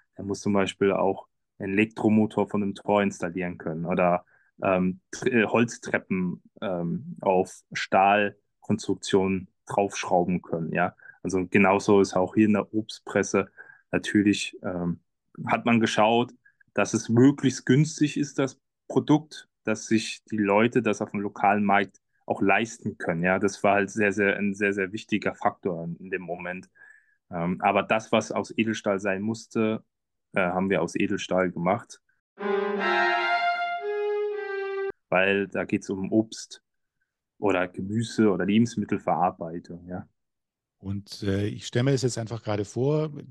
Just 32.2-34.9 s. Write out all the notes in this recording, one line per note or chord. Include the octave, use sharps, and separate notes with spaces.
G3 G#3 G4
F4 E5 F5 G5 G#5 A#5
F5
G#4
G4